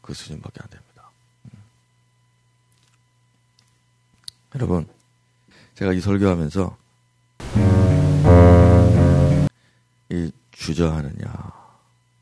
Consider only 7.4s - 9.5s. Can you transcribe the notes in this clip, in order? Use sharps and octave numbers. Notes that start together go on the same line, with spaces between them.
F#2 A2 G#3 B3 D4
D3 F#3 C#4
F2 G#2 G#3 C#4
A2 G#3 D4
F2 C#3 F#3 A3
D3 F#3 C#4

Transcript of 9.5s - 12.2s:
이 주저하느냐.